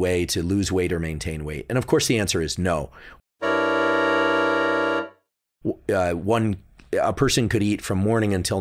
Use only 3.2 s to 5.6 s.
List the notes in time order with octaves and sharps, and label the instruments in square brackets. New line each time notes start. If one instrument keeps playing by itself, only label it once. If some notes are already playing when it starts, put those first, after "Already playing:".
[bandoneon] G2 E4 A#4 C#5 D5 A#5